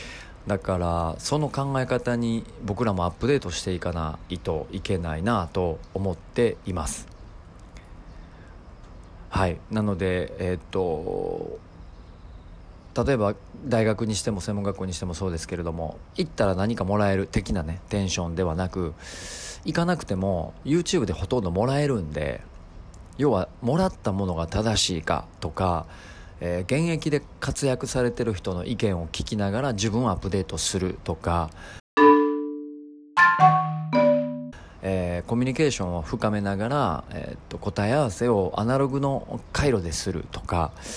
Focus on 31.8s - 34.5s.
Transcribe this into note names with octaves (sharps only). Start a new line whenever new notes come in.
D4 A4 B5
A5 C6 F6 G#6 A6
D#3 F#5 C#6
B3 D5